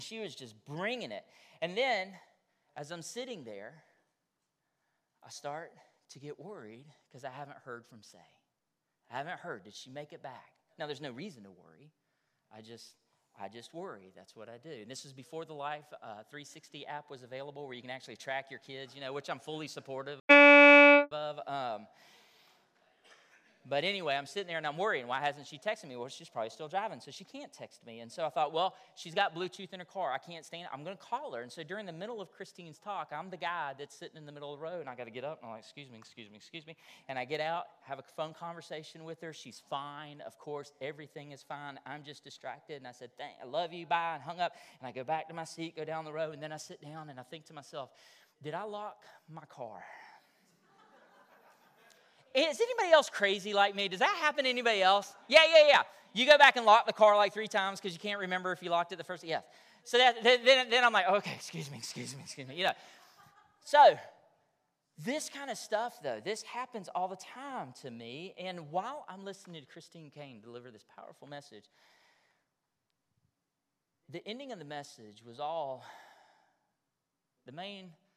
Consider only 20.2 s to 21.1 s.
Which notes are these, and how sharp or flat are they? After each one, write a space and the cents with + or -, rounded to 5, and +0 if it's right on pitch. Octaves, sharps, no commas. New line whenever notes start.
D4 -35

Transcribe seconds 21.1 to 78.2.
of. Um, but anyway, I'm sitting there and I'm worrying. Why hasn't she texted me? Well, she's probably still driving, so she can't text me. And so I thought, well, she's got Bluetooth in her car. I can't stand. It. I'm going to call her. And so during the middle of Christine's talk, I'm the guy that's sitting in the middle of the road, and I got to get up. And I'm like, excuse me, excuse me, excuse me. And I get out, have a phone conversation with her. She's fine, of course. Everything is fine. I'm just distracted. And I said, Thank, I love you, bye, and hung up. And I go back to my seat, go down the road, and then I sit down and I think to myself, did I lock my car? Is anybody else crazy like me? Does that happen to anybody else? Yeah, yeah, yeah. You go back and lock the car like three times because you can't remember if you locked it the first. Yes. So that, then, then I'm like, okay, excuse me, excuse me, excuse me. You know. So this kind of stuff, though, this happens all the time to me. And while I'm listening to Christine Caine deliver this powerful message, the ending of the message was all the main